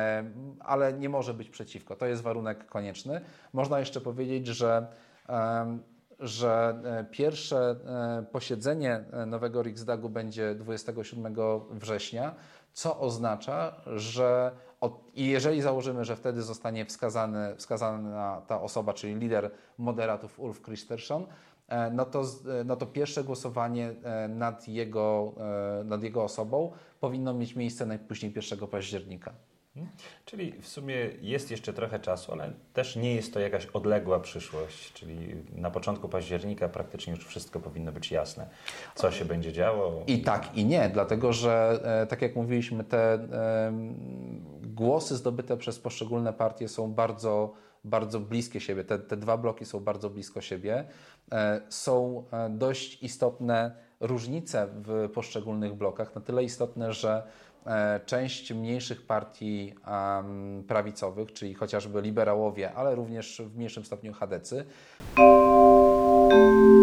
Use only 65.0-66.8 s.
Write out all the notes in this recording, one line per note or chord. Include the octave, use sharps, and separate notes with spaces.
C4 G4 D5 F5
A3 C4 G4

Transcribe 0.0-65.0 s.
ale nie może być przeciwko. To jest warunek konieczny. Można jeszcze powiedzieć, że że e, pierwsze posiedzenie nowego Riksdagu będzie 27 września, co oznacza, że i jeżeli założymy, że wtedy zostanie wskazany, wskazana ta osoba, czyli lider moderatów Ulf Kristersson, e, no to, e, no to pierwsze głosowanie e, nad jego, nad jego osobą powinno mieć miejsce najpóźniej 1 października. Czyli w sumie jest jeszcze trochę czasu, ale też nie jest to jakaś odległa przyszłość, czyli na początku października praktycznie już wszystko powinno być jasne, co się będzie działo. I tak, i nie, dlatego że, e, tak jak mówiliśmy, te głosy zdobyte przez poszczególne partie są bardzo, bardzo bliskie siebie. Te, te dwa bloki są bardzo blisko siebie. E, Są e, dość istotne różnice w poszczególnych blokach, na tyle istotne, że e, część mniejszych partii prawicowych, czyli chociażby liberałowie, ale również w mniejszym stopniu chadecy,